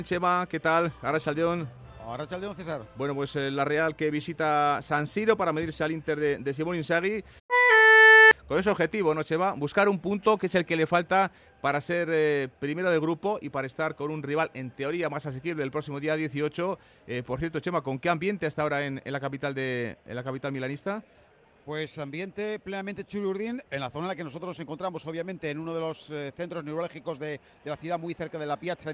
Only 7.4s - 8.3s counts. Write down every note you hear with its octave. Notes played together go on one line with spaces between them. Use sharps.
B4
A4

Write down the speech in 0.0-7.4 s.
Chema, ¿qué tal? Ahora Saldeón. Ahora Chaldeón, César. Bueno, pues eh, la Real que visita San Siro para medirse al Inter de, de Simón Inzaghi